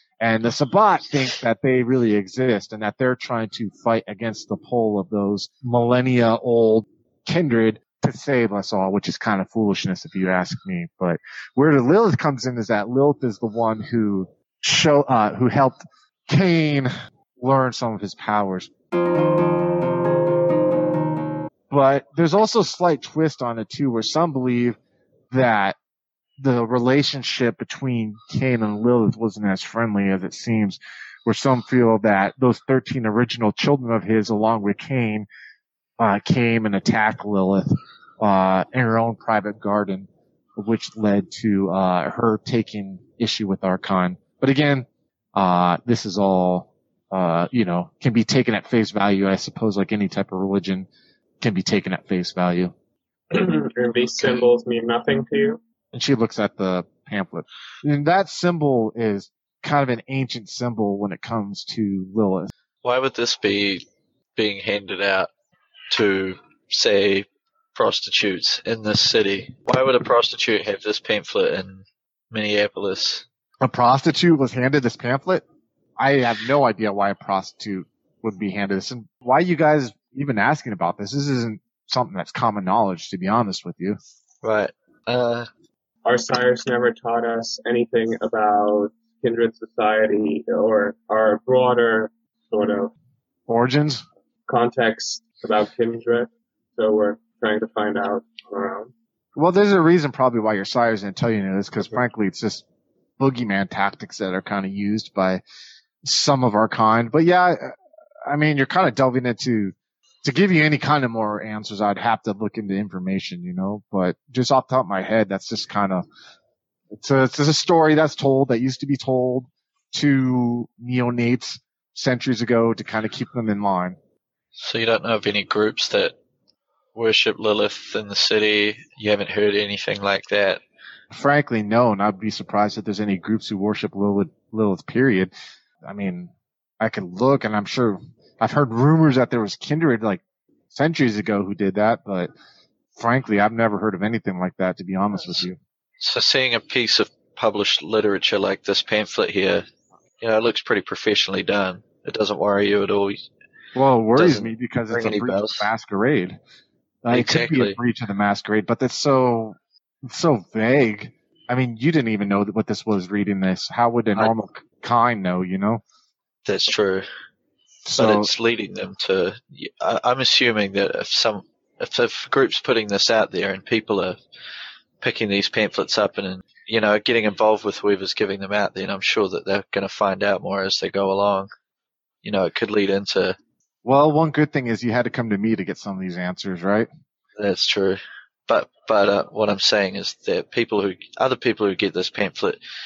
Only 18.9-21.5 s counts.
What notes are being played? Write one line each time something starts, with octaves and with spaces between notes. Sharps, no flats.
F2 F4
D#4
D#3 F4
F2
D#3
C3 F4
D#3 G#4
C3 F4
F2 D#4
D#2 D#4
D#3
D#2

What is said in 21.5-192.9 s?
But there's also a slight twist on it too, where some believe that the relationship between Cain and Lilith wasn't as friendly as it seems, where some feel that those 13 original children of his, along with Cain, uh, came and attacked Lilith, uh, in her own private garden, which led to, uh, her taking issue with Archon. But again, uh, this is all, uh, you know, can be taken at face value, I suppose, like any type of religion can be taken at face value. and these symbols mean nothing to you? and she looks at the pamphlet. And that symbol is kind of an ancient symbol when it comes to Lilith. Why would this be being handed out to, say, prostitutes in this city? Why would a prostitute have this pamphlet in Minneapolis? A prostitute was handed this pamphlet? I have no idea why a prostitute would be handed this. And why you guys even asking about this? This isn't something that's common knowledge, to be honest with you. Right. Uh, Our sires never taught us anything about kindred society or our broader sort of Origins? context about kindred. So we're trying to find out on our own. Well, there's a reason probably why your sires didn't tell you this, because frankly, it's just boogeyman tactics that are kind of used by some of our kind. But yeah, I mean, you're kind of delving into, to give you any kind of more answers, I'd have to look into information, you know, but just off the top of my head, that's just kind of, it's a, it's a story that's told that used to be told to neonates centuries ago to kind of keep them in line. so you don't know of any groups that worship Lilith in the city? You haven't heard anything like that? Frankly, no, and I'd be surprised if there's any groups who worship Lilith, Lilith period. I mean, I could look and I'm sure I've heard rumors that there was kindred like centuries ago who did that, but frankly, I've never heard of anything like that, to be honest with you. So seeing a piece of published literature like this pamphlet here, you know, it looks pretty professionally done. It doesn't worry you at all. Well, it worries me because it's a breach bells. of the masquerade. Uh, It could be a breach of the masquerade, but that's so, it's so vague. I mean, you didn't even know what this was reading this. How would a I- normal k- kind know, you know? That's true. So, but it's leading them to. I, I'm assuming that if some, if, if group's putting this out there and people are picking these pamphlets up and, you know, getting involved with whoever's giving them out, then I'm sure that they're going to find out more as they go along. You know, it could lead into. well, one good thing is you had to come to me to get some of these answers, right? That's true. But but uh, what I'm saying is that people who other people who get this pamphlet